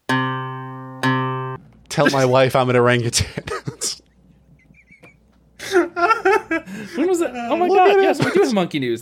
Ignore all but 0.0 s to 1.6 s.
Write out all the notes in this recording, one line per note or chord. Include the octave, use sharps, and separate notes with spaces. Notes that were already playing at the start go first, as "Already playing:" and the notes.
C3
C3